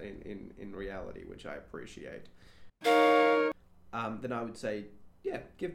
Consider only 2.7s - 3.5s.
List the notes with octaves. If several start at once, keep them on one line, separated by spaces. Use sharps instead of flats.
D#4 A#4 C#5 F5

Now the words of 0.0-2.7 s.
in, in, in reality, which I appreciate.